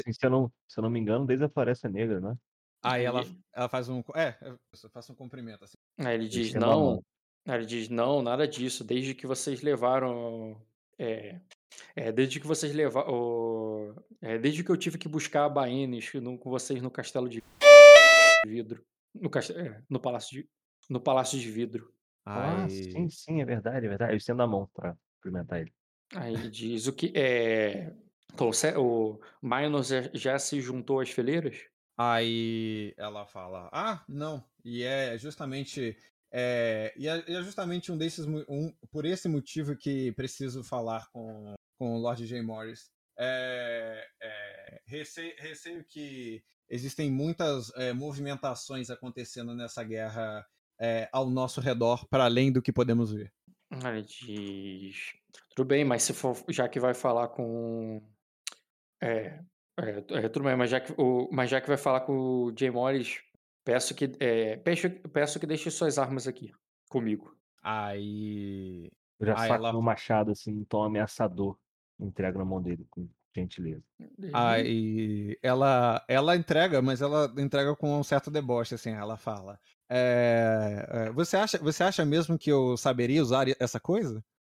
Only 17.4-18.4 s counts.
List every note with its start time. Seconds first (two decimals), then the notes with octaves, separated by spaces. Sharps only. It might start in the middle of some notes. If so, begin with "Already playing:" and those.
17.63 D5
17.95 E5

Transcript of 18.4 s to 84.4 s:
Vidro. No, cast- é, no, palácio, de, no Palácio de Vidro. Ah, sim, sim, é verdade, é verdade. Eu estendo a mão pra cumprimentar ele. Aí ele diz o que. É, falou, "Cé- o Minor já, se juntou às fileiras? aí ela fala: Ah, não. E é justamente. É, e é, é justamente um desses. Um, por esse motivo que preciso falar com, com o Lord J. Morris. É, é, receio, receio que existem muitas é, movimentações acontecendo nessa guerra é, ao nosso redor, para além do que podemos ver. Ele diz. Tudo bem, mas se for. Já que vai falar com. É. é, é, tudo bem, mas já, que, o, mas já que vai falar com o Jay Morris, peço que. É, peço, peço que deixe suas armas aqui. Comigo. Aí. Eu já Ah, saco ela- meu machado assim, em tom ameaçador. Entrego na mão dele com gentileza. Aí ela, ela entrega, mas ela entrega com um certo deboche, assim, ela fala. é, é, você, acha, você acha mesmo que eu saberia usar essa coisa?